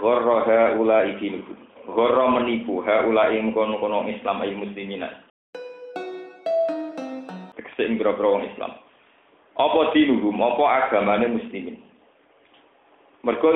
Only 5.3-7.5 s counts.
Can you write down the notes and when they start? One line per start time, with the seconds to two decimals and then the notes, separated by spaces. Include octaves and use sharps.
5.55 B4
5.96 F#4
6.46 E5
6.68 D#4
6.97 C4
7.29 F#3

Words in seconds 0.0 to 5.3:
gharra haula idinuhum gharra menipu haula ing kono-kono Islam ay muslimina